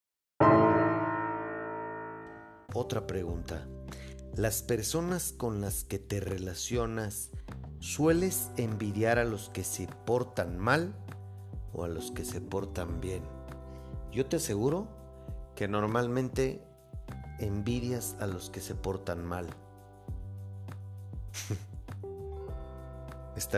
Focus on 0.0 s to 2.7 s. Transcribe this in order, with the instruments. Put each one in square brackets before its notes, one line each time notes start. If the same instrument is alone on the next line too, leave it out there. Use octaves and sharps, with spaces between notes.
[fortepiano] A1 D#4 E5 C6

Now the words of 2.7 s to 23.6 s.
otra pregunta. ¿Las personas con las que te relacionas sueles envidiar a los que se portan mal o a los que se portan bien? Yo te aseguro que normalmente envidias a los que se portan mal. Está